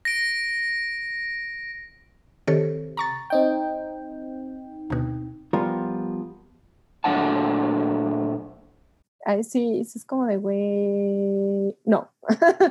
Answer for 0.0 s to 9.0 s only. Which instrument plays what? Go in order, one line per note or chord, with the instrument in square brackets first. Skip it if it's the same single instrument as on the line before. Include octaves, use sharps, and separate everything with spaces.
[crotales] A#6 D7
[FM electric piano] C3 [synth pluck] D#3 A4 C#5
[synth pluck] A#5 C#6 A6
[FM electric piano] C4 D#4 G5
[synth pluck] D2 B2
[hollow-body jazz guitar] F3 G3 B3 F4 A#4
[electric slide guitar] A#2 F#3 A3 D4 F#5 A5